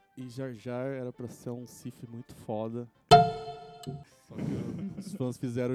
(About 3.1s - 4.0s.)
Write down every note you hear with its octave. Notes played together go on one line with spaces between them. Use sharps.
A4 F5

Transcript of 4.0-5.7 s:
Só que os fãs fizeram